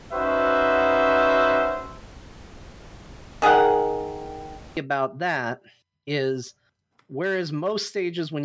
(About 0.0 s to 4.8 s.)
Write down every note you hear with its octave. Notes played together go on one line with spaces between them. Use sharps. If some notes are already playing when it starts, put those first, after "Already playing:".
C#4 D#4 F#4 B4 C5 E5
D#3 G#4 A#4 F#5